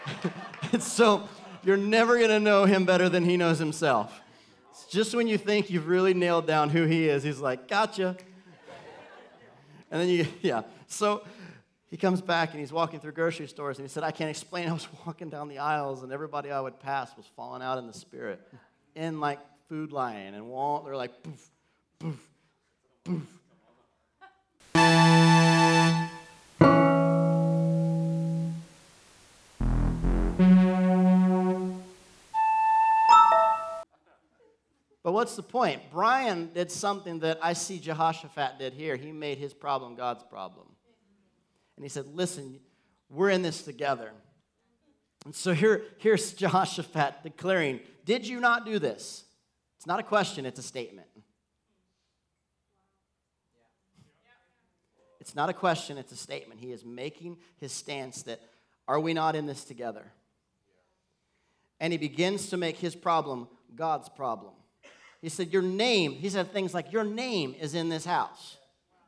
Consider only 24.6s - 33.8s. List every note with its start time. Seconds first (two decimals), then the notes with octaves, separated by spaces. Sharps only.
24.75 E3 A5
26.61 E3 C#4
29.60 E1
30.03 F1
30.39 F#3
32.34 A5
33.09 A#5 D6 E6
33.32 E5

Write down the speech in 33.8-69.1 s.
But what's the point? Brian did something that I see Jehoshaphat did here. He made his problem God's problem. And he said, Listen, We're in this together. And so here, here's Jehoshaphat declaring, Did you not do this? It's not a question, it's a statement. It's not a question, it's a statement. He is making his stance that, Are we not in this together? And he begins to make his problem God's problem. He said, Your name, he said things like, Your name is in this house.